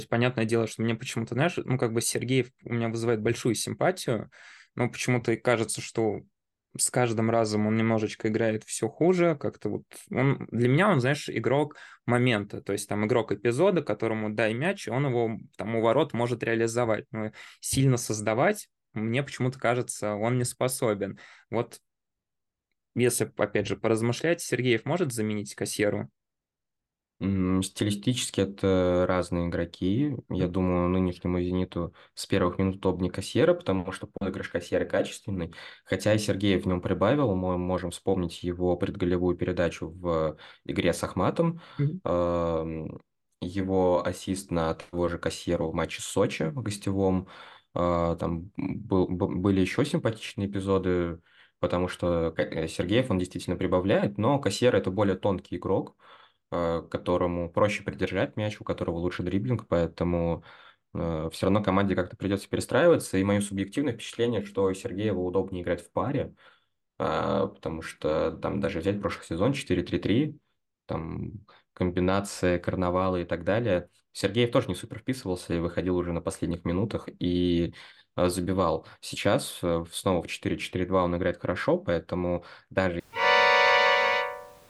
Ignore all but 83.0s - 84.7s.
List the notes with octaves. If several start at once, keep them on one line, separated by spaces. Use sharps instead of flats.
A#4 B4 C#5 D5 F#5 D#6